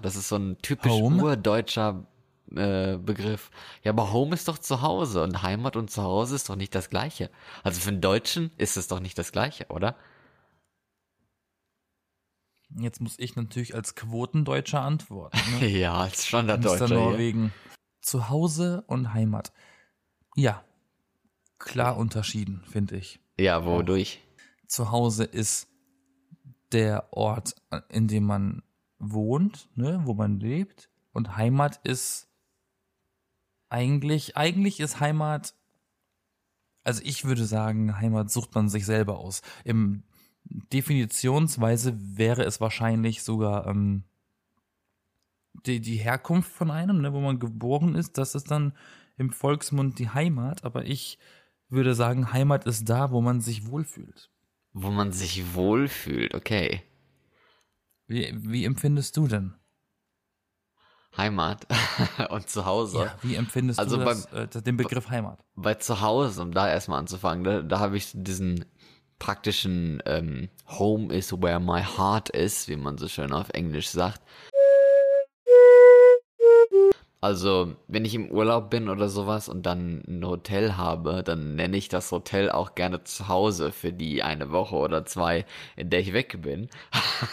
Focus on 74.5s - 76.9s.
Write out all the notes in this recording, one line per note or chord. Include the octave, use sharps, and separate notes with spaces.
C#5
B4
A#4
G4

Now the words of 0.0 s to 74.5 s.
Das ist so ein typisch Home? urdeutscher äh, Begriff. Ja, aber Home ist doch zu Hause und Heimat und Zuhause ist doch nicht das gleiche. Also für einen Deutschen ist es doch nicht das gleiche, oder? Jetzt muss ich natürlich als Quotendeutscher antworten. Ne? Ja, als Mr. Standarddeutscher. hier. Norwegen. Zuhause und Heimat. Ja, klar unterschieden, finde ich. Ja, wodurch? Zuhause ist der Ort, in dem man wohnt, ne, wo man lebt. Und Heimat ist eigentlich, eigentlich ist Heimat, also ich würde sagen, Heimat sucht man sich selber aus. Im Definitionsweise wäre es wahrscheinlich sogar ähm, die, die Herkunft von einem, ne, wo man geboren ist, das ist dann im Volksmund die Heimat, aber ich würde sagen, Heimat ist da, wo man sich wohlfühlt. Wo man sich wohlfühlt, okay. Wie, wie empfindest du denn? Heimat und Zuhause. Ja, wie empfindest Also du das, äh, den Begriff Heimat? bei zu Hause, um da erstmal anzufangen, da, da habe ich diesen praktischen ähm, Home is where my heart is, wie man so schön auf Englisch sagt.